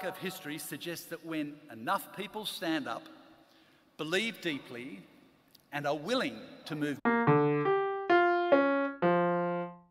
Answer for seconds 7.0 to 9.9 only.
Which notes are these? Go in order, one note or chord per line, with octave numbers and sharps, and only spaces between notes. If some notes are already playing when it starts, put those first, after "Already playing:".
A#3
D3
G4
F4
C#4
F3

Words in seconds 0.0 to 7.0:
of history suggests that when enough people stand up, believe deeply, and are willing to move